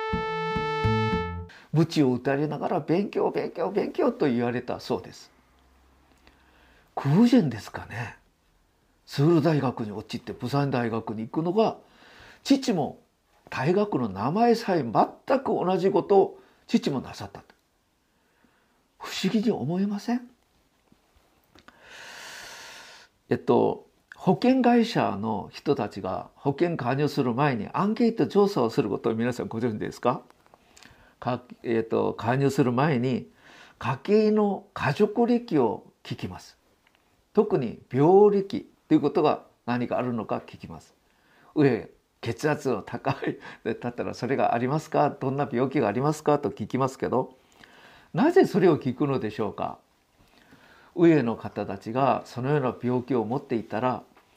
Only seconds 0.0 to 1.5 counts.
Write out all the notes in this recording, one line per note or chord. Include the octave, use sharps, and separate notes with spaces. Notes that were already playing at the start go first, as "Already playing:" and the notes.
Already playing: A4
E3
D#3
A2
F2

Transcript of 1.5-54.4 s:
鞭を打たれながら勉強勉強勉強と言われたそうです。偶然ですかね。スウル大学に落ちて釜山大学に行くのが父も大学の名前さえ全全く同じことを父もなさった不思議に思いません？えっと保険会社の人たちが保険加入する前にアンケート調査をすることを皆さんご存知ですか？か、えっと、加入する前に家計の家族歴を聞きます。特に病歴ということが何かあるのか聞きます。上血圧の高いだったらそれがありますか？どんな病気がありますか？と聞きますけどなぜそれを聞くのでしょうか？上の方たちがそのような病気を持っていたら